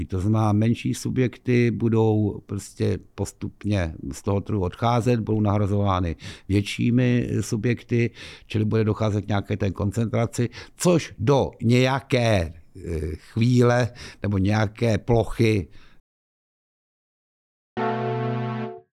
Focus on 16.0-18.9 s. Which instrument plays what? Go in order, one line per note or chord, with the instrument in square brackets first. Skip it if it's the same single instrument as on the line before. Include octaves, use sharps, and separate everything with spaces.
[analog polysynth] B2 A3 [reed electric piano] F#4 A4 F5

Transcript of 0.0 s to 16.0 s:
To znamená, menší subjekty budou prostě postupně z toho trhu odcházet, budou nahrazovány většími subjekty, čili bude docházet nějaké té koncentraci, což do nějaké chvíle nebo nějaké plochy